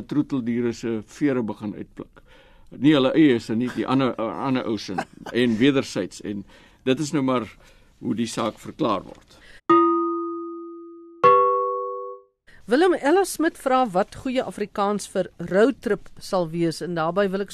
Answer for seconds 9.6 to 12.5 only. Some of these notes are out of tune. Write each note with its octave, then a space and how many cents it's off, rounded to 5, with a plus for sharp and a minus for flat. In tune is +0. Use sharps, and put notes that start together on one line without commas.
E4 +45 D#6 -5
G4 +0 B4 +0 C#6 +0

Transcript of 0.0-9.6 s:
troeteldiere se vere begin uitpluk. Nie hulle eie se nie die ander ander ou se en wedersyds en dit is nou maar hoe die saak verklaar word.